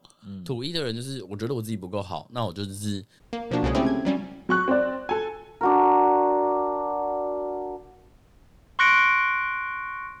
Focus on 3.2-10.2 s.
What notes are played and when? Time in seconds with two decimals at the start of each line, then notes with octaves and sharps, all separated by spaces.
3.33 A#3
3.51 B2 F3 A#3 D4 F#4
3.63 C2 C#3 G#3 C#4 G#4
3.75 A3 C4 C#4 E4 G4 A4
3.86 G#6
4.05 F#3 G3 C#4
4.49 F#3 C#6 F#6
4.68 C4 D5
5.09 A4 G#5
5.61 D4 F#4 A#4
8.79 C6 C#6 F#6 A#6 C#7 D7